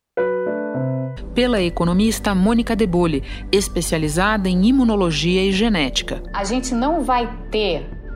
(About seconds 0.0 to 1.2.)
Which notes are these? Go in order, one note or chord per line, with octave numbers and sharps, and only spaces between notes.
F#3 B4
A3 D4
C3